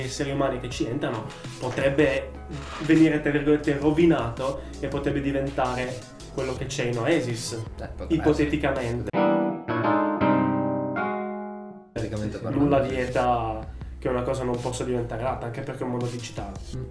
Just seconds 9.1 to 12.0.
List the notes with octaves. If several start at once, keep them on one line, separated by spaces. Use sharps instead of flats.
E3 G3 A#3 B3 D4 E4
A#2 D4 E4 C#5
G#3 D4 D#4 F4 A4
G2 C3 G3 G#3 C4 D#4
G#3 F#4 F5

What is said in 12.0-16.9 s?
ipoteticamente Nulla sì. vieta che una cosa non possa diventare alta, anche perché è un mondo digitale. Mm.